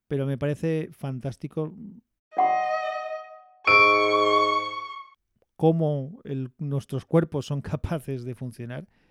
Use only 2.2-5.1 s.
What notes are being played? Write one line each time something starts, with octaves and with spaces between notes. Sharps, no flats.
D5 D#5 F#5 C6
G#2 C#6 E6 D7